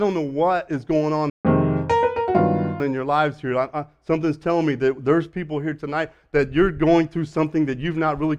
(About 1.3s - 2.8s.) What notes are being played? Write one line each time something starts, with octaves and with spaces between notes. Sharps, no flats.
F2 C3 D#3 G#3 C4
A#4
B4
A#4
F#4
G2 D#3 F#3 B3 F4